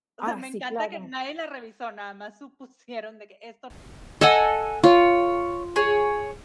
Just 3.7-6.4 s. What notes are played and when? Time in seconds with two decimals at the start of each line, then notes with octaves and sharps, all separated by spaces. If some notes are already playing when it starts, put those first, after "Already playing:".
4.21 A4 D#5 F#5 G#5 E6
4.84 F4 C#5
5.76 G#4 C#5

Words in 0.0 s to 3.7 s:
O sea, ah, me encanta que nadie la revisó, nada más supusieron de que esto